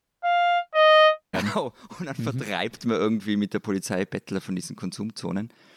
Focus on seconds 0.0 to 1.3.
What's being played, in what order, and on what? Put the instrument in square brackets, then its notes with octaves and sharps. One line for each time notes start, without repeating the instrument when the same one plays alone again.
[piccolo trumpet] F5
D#5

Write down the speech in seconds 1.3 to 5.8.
werden. Genau. Und dann mhm. vertreibt man irgendwie mit der Polizei Bettler von diesen Konsumzonen.